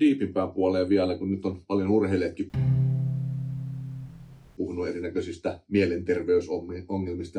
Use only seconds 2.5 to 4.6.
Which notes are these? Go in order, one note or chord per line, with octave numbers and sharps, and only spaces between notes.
C3 E3